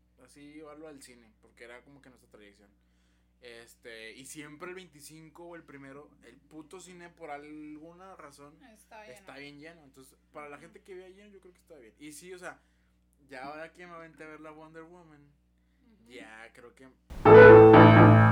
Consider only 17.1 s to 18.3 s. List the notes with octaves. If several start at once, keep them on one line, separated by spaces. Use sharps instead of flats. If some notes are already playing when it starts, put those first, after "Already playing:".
A1 A4
B4
A4
A2
A1
A1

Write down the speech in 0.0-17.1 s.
así o algo al cine, porque era como que nuestra tradición. Este, y siempre el 25 o el primero, el puto cine por alguna razón Está bien. está bien lleno. Entonces, para la gente que ve allí, yo creo que está bien. Y sí, o sea, ya ahora que me aventé a ver la Wonder Woman. Ya creo que